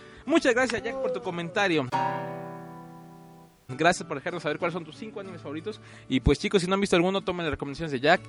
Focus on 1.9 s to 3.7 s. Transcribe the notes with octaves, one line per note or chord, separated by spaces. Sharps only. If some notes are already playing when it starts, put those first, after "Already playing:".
C3 E3 G3 B3 C#5 A#5